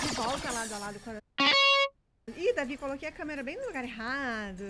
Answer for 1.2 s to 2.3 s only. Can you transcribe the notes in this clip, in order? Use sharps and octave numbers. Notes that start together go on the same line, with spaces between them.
C#4
D4
C#5